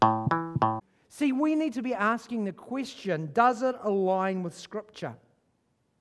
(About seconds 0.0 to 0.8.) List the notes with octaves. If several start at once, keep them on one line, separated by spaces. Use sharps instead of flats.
A2
E3
A2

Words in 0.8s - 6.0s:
See, we need to be asking the question does it align with Scripture?